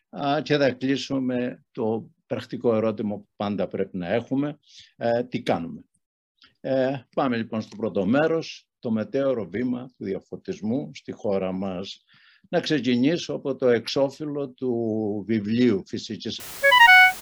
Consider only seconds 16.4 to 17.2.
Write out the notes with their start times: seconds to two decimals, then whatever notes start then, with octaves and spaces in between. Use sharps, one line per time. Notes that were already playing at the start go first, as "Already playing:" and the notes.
16.63 C#5
16.72 B5
16.80 A#5
16.88 F#5